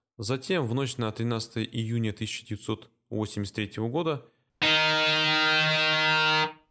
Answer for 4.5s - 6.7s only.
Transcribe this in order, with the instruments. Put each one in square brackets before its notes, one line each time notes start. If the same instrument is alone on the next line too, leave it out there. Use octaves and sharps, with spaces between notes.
[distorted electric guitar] D#3 D#4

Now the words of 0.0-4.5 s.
Затем, в ночь на 13 июня 1983 года,